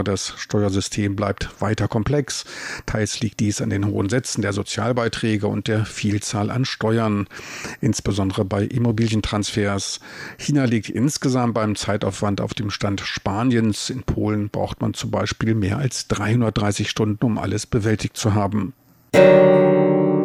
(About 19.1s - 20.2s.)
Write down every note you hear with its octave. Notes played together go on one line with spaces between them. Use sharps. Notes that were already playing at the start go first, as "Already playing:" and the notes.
D3 D#3 F#3 G3